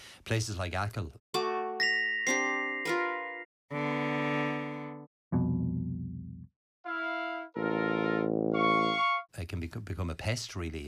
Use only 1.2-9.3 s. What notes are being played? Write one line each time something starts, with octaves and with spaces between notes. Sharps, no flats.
A3 F#4 D6
A#6 B6 F7
C4 D4 G4 C7
F4 A#4 B4
D3 B3
C2 F2 B2
E4 F5
A1 F4 A4 A#4
F5 C#6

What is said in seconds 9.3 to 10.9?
It can bec- become a pest, really.